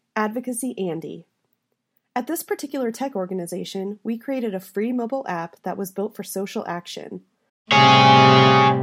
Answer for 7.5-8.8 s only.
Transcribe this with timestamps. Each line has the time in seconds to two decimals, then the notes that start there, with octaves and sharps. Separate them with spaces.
7.72 A2 C3 G3 G#4 C#5